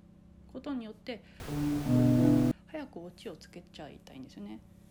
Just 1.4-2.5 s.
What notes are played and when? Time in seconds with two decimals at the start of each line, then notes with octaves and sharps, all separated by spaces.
1.48 D3
1.71 D3
1.86 B2
1.95 D3
2.11 D3
2.18 E3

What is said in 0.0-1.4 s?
ことによって